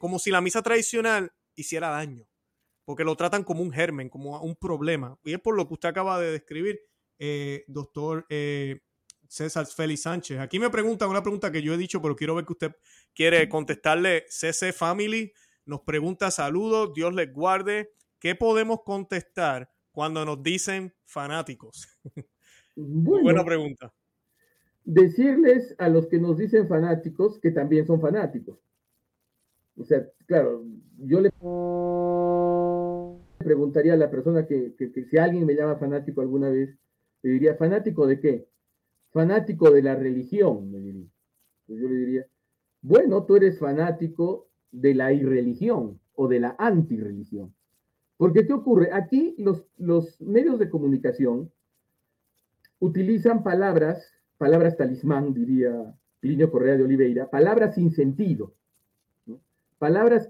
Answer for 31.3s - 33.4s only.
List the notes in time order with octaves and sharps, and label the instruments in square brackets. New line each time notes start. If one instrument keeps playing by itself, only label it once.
[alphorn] F3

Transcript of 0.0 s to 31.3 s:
como si la misa tradicional hiciera daño, porque lo tratan como un germen, como un problema. Y es por lo que usted acaba de describir, eh, doctor eh, César Félix Sánchez. Aquí me preguntan una pregunta que yo he dicho, pero quiero ver que usted quiere contestarle. CC Family nos pregunta saludos, Dios les guarde. ¿Qué podemos contestar cuando nos dicen fanáticos? buena pregunta decirles a los que nos dicen fanáticos que también son fanáticos. O sea, claro, yo le